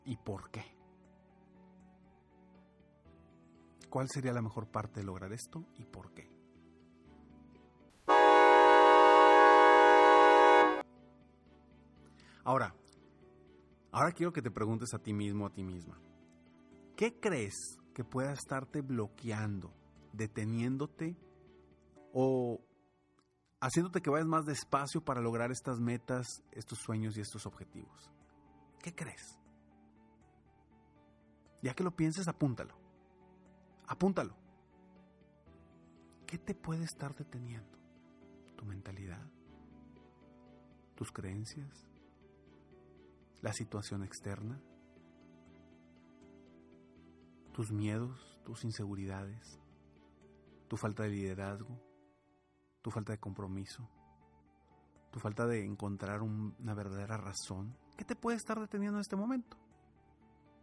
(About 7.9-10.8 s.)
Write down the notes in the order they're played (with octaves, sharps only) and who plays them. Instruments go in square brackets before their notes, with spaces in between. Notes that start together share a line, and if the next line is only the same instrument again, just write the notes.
[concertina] D#4 F#4 G#4 B4 C#5